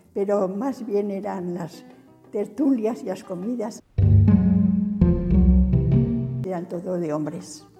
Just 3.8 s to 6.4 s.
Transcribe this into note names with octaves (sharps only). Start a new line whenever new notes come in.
D2 G2
F#3 G#3
E1 E2 F3
C2 F#3
C3 E3
C3 G3 A#3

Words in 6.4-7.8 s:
eran todo de hombres.